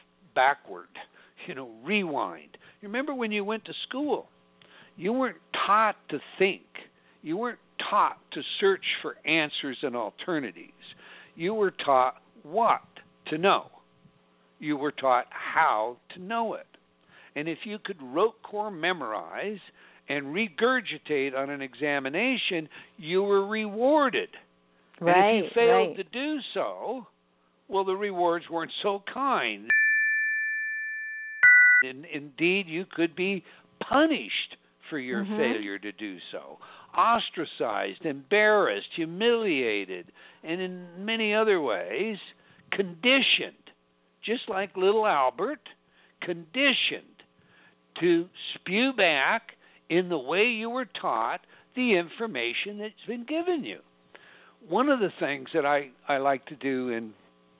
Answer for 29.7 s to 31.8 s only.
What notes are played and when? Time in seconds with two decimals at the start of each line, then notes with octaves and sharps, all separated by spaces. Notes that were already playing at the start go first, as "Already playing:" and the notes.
Already playing: A6 D7
31.43 F#6 B6